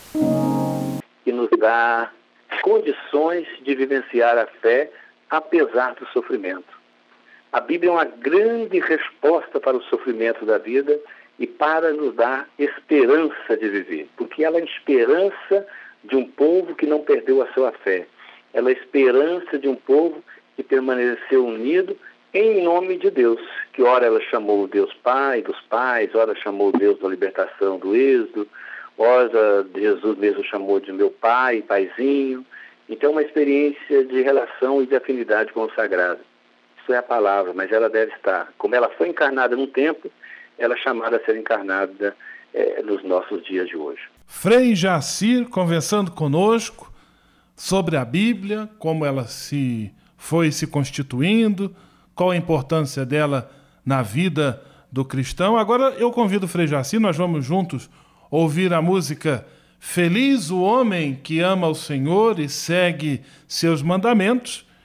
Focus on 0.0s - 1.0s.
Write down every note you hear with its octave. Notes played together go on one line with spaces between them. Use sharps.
D#4
C#3 F#3 A#3 C#4
C4